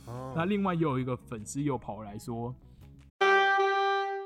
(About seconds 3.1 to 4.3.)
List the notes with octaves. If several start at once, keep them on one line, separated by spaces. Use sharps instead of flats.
G4
G4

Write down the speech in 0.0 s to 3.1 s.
哦那另外又有一个粉丝又跑来说，